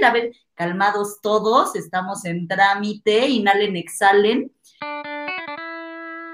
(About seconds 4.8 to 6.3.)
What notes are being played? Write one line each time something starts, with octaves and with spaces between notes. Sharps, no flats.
D4
D4
F#4
E4
D4
E4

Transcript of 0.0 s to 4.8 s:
A ver, calmados todos, estamos en trámite, inhalen, exhalen.